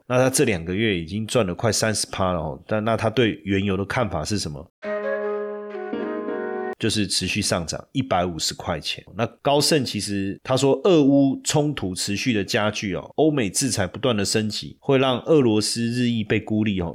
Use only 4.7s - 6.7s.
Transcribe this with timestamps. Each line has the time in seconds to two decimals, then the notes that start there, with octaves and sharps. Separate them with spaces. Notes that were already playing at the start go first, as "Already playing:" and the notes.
4.84 G#3 D#5
5.03 C#5
5.22 G#4
5.70 G#4
5.75 F#4
5.93 A#3
5.99 G#3 F#4
6.03 D#4
6.28 A#3 F#4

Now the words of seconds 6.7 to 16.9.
就是持续上涨一百五十块钱。那高盛其实他说，俄乌冲突持续的加剧哦，欧美制裁不断的升级，会让俄罗斯日益被孤立哦。